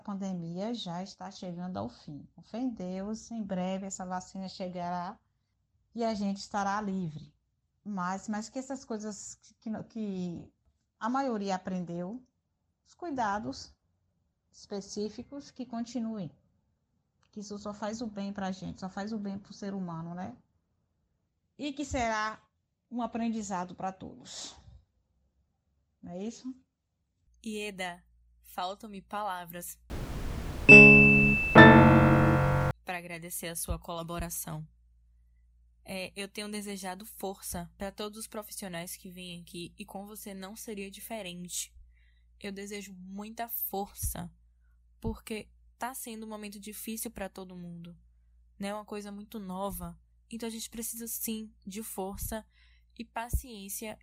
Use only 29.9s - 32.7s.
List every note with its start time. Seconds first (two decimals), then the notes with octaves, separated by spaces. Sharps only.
30.69 C#3 G#3 E7
31.55 F#1 A3 D#4 E4 A4 A6